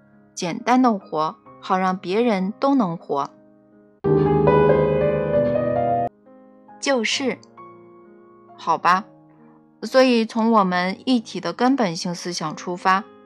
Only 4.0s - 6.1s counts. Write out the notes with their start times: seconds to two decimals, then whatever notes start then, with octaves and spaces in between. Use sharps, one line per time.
4.04 D#2 D3 G#3 G4
4.26 G#4
4.47 B4
4.69 C5
5.01 D5
5.33 B2 B3 D5
5.55 D#5
5.76 F5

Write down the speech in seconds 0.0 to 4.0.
：“简单的活，好让别人都能活。”